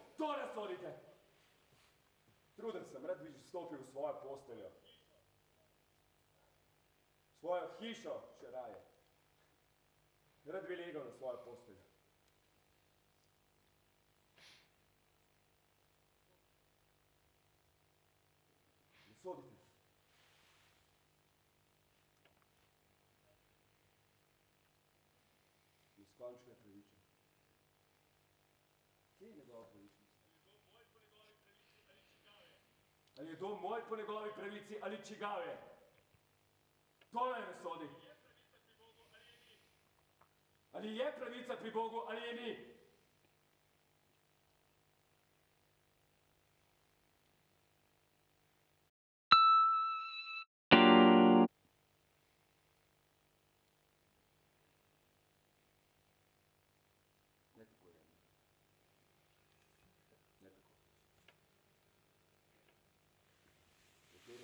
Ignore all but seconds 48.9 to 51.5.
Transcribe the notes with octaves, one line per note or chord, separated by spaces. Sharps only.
E6
F#3 A#3 D4 F4 G4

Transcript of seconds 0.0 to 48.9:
To razsodite. Truden sem, rad bi stopil v svojo posteljo. Svojo hišo še raje. Rad bi legel na svojo posteljo. Sodite. Neskončne pravice. Kje je njegova pravičnost? Ali je dom moj po njegovi pravici ali čigave? To naj razsodi. Ali je pravica pri Bogu ali je ni?